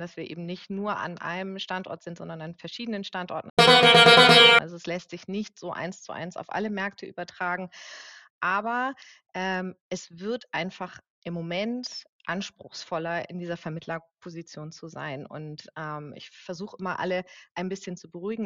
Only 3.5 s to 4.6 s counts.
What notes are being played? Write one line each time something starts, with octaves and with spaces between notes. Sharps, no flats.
A#3
B3
A#3
A#3
A#3
B3
A#3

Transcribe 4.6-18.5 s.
Also es lässt sich nicht so eins zu eins auf alle Märkte übertragen. Aber ähm, es wird einfach im Moment anspruchsvoller in dieser Vermittlerposition zu sein. Und ähm, ich versuche immer alle ein bisschen zu beruhigen.